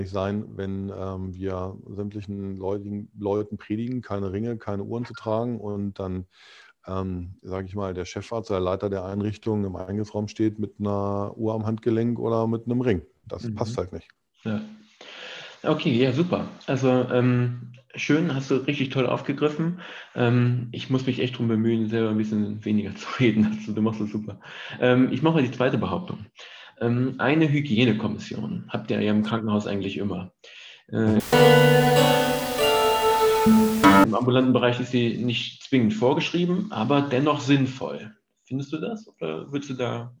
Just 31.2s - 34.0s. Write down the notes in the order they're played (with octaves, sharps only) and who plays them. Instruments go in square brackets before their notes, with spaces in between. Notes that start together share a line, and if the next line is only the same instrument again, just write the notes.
[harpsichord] D3 A#3 [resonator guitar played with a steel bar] B3
[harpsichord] C4 D4 C#5
[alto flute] A4 [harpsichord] D5 E5 F5
[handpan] A3
[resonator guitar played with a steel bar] G2 [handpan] D4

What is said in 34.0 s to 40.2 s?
Im ambulanten Bereich ist sie nicht zwingend vorgeschrieben, aber dennoch sinnvoll. Findest du das oder würdest du da